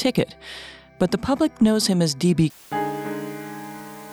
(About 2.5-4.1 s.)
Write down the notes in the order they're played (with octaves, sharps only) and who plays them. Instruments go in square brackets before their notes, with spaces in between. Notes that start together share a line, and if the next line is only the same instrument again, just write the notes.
[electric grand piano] D3 G#3 D#4 [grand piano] G#4
[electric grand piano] D3 G#3 D#4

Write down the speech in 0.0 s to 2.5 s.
ticket, but the public knows him as D.B.